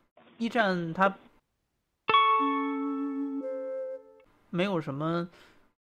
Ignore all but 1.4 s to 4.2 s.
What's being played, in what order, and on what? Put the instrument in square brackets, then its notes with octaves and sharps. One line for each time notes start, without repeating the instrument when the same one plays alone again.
[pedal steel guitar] A4 C#6
[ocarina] C#4
C5